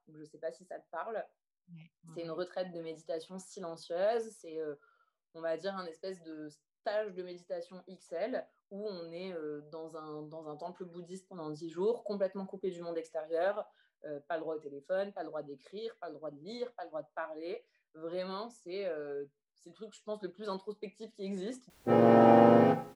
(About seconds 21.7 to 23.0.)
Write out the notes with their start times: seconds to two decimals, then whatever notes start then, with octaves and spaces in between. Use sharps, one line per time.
21.87 A#2 C#3 E3 C4